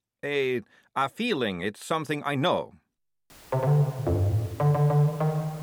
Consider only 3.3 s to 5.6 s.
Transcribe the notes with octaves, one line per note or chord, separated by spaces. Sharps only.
C3
C3
D3
C3
A#2
F2
G2
A2
D3
D3
D3
D#3
D#3